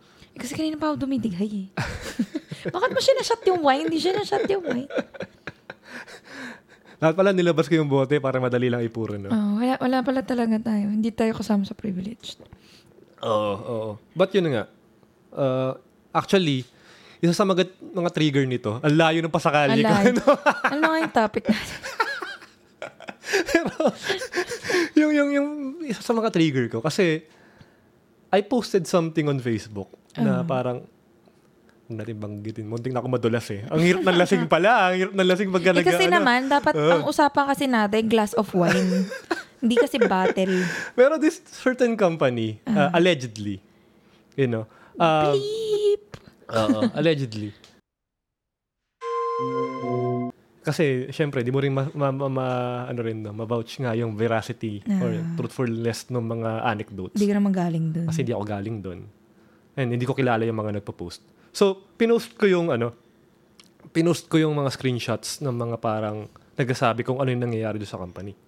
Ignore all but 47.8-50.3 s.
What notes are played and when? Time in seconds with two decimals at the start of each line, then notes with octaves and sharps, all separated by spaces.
49.02 A#4 C6
49.40 C3
49.82 B2 F5